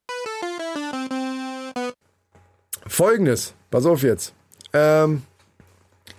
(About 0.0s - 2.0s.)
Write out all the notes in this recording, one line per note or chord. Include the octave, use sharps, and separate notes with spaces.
B4
A4
F4
E4
D4
C4
C4
B3